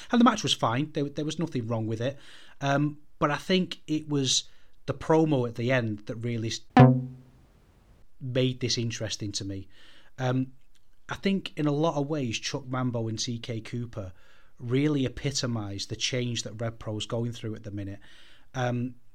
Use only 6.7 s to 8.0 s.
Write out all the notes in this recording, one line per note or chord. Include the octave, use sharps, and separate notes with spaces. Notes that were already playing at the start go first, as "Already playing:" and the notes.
C3 B3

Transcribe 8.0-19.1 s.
made this interesting to me. Um, I think in a lot of ways, Chuck Mambo and TK Cooper really epitomise the change that Rev Pro is going through at the minute. Um,